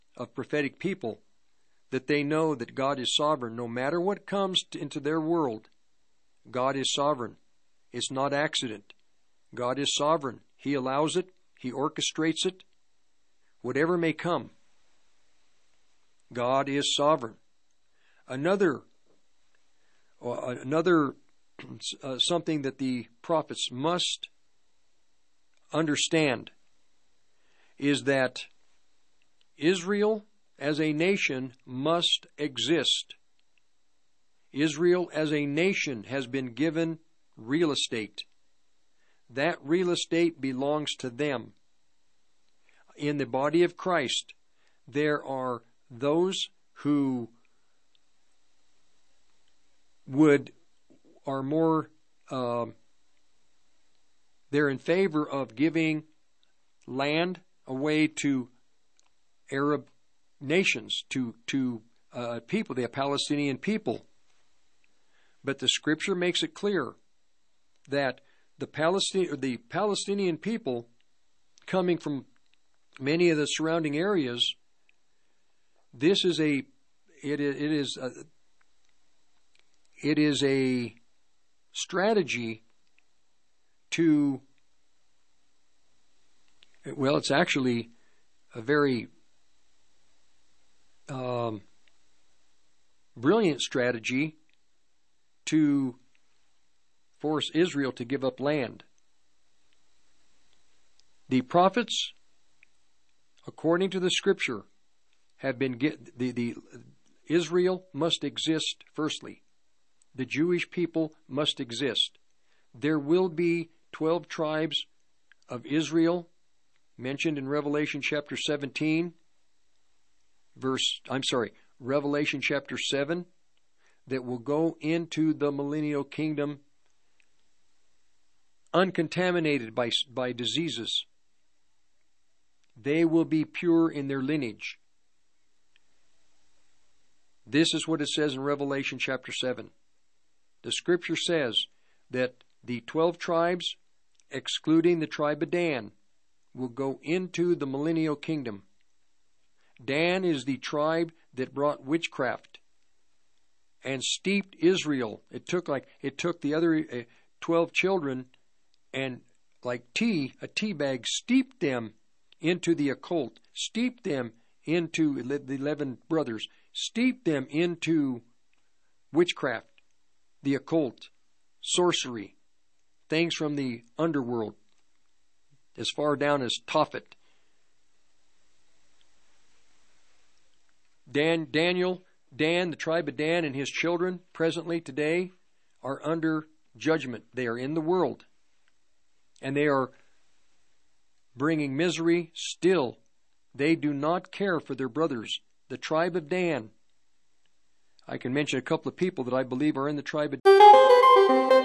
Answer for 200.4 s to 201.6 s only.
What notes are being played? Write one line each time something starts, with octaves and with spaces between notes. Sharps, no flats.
G4
G#4
C5
B4
C6
G4
C4
C5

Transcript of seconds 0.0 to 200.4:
of prophetic people that they know that God is sovereign. No matter what comes into their world, God is sovereign. It's not accident. God is sovereign. He allows it, He orchestrates it, whatever may come. God is sovereign. Another, uh, another uh, something that the prophets must understand is that Israel as a nation must exist. Israel as a nation has been given real estate. That real estate belongs to them. In the body of Christ, there are those who would are more uh, they're in favor of giving land away to Arab nations, to to uh, people, the Palestinian people. But the Scripture makes it clear that the Palestinian the Palestinian people coming from many of the surrounding areas this is a it, it is a, it is a strategy to well it's actually a very um, brilliant strategy to force Israel to give up land. The prophets, according to the scripture, have been get, the, the Israel must exist firstly. The Jewish people must exist. There will be 12 tribes of Israel mentioned in Revelation chapter 17 verse I'm sorry, Revelation chapter 7 that will go into the millennial kingdom uncontaminated by by diseases. They will be pure in their lineage. This is what it says in Revelation chapter 7. The scripture says that the 12 tribes, excluding the tribe of Dan, will go into the millennial kingdom. Dan is the tribe that brought witchcraft and steeped Israel. It took like it took the other uh, 12 children and like tea, a tea bag, steeped them into the occult, steeped them into the 11 brothers, steeped them into witchcraft, the occult, sorcery, things from the underworld, as far down as Tophet. Dan, Daniel, Dan, the tribe of Dan, and his children presently today are under judgment. They are in the world. And they are bringing misery, still they do not care for their brothers. The tribe of Dan. I can mention a couple of people that I believe are in the tribe of